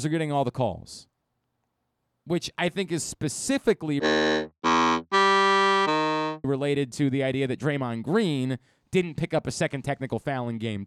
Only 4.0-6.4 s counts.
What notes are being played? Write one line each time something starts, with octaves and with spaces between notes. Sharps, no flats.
D#2
E2
G3
D#3